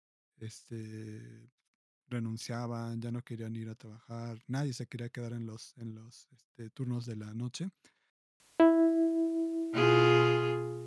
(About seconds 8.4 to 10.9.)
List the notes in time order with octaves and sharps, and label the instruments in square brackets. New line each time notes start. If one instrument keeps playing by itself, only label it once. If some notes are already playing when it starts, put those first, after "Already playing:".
[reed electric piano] E4
[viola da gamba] B2 F4 G#4